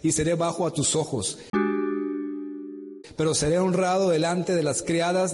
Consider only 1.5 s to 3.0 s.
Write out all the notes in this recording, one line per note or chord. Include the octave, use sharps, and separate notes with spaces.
G#3 D4 F#4 G4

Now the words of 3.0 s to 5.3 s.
pero seré honrado delante de las criadas